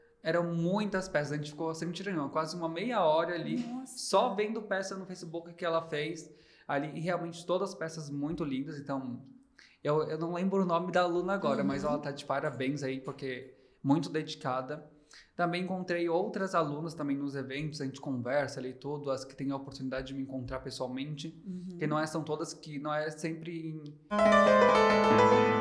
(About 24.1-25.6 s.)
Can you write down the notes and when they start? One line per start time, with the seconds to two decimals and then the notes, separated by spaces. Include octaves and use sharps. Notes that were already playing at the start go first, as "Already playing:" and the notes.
Already playing: G#3
24.19 E5
24.25 G#3
24.32 D5
24.46 G#3 C5
24.61 B4
24.68 G#3
24.75 A4
24.90 G#3 A4
25.04 A4
25.10 A2
25.18 B4
25.31 B3 A4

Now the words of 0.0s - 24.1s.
eram muitas peças, a gente ficou sem tirando, quase uma meia hora ali, Nossa. só vendo peça no Facebook que ela fez ali, e realmente todas as peças muito lindas, então, eu, eu não lembro o nome da aluna agora, Uhum. mas ela tá de parabéns aí, porque muito dedicada. Também encontrei outras alunas também nos eventos, a gente conversa ali tudo, as que têm a oportunidade de me encontrar pessoalmente, Uhum. que não é, são todas que não é sempre em-